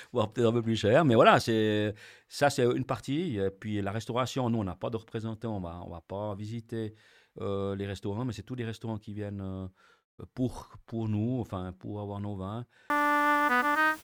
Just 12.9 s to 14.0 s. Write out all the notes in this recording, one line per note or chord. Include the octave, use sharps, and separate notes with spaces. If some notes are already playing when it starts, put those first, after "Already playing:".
Already playing: D4
B3
D4
D#4